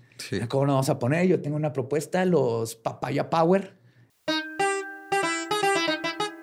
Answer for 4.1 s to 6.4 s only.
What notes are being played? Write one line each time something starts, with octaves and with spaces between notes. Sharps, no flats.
D#4
G4
G4
E4
G#4
G4
E4
D#4
E4
G#4